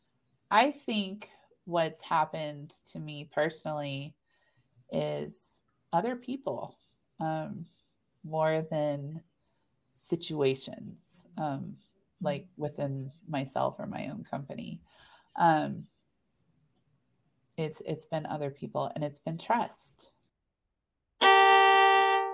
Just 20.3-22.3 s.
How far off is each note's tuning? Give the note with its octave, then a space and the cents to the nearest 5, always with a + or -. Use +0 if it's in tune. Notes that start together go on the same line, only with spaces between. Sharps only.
G4 -10 A#4 -40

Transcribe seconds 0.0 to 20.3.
i think what's happened to me personally is other people um more than situations um like within myself or my own company. Um it's it's been other people and it's been trust